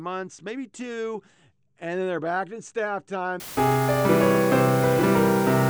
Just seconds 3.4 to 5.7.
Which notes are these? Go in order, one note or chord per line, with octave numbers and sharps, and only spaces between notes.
C3 G#4
D5
E3 G3
C#5
C3 C5
B4
E3 G3
A#4
C3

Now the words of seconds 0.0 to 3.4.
months, maybe two, and then they're back in staff time.